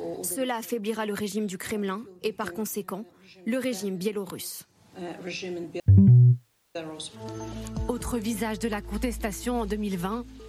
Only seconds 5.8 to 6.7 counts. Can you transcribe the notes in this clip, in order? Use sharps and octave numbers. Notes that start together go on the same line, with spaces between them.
G2
G3
B2